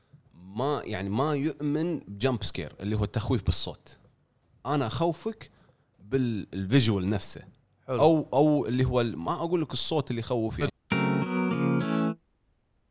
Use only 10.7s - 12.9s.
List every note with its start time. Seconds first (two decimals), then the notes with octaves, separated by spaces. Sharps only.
10.92 C#3 F#3 A3 C4 A#4
11.22 F#3 B3
11.51 C#3 F3 A#3
11.81 E3 A3 C#4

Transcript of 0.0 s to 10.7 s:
ما يعني ما يؤمن ب jump scare اللي هو التخويف بالصوت. أنا أخوفك بال visual نفسه. حلو. أو أو اللي هو ما أقول لك الصوت اللي يخوف يعني.